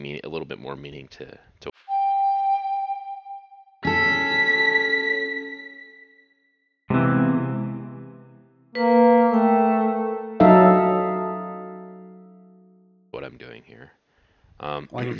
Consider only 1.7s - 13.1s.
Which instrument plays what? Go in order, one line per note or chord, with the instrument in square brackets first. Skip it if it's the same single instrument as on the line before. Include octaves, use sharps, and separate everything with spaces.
[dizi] G5
[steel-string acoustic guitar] C#4 A4 [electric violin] B6
[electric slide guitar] C3 E3 [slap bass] G#3 B3
[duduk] A#3 [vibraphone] B4
[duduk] A3 [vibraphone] A#4 G5
[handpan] F#3 D#4 A4 E5 F5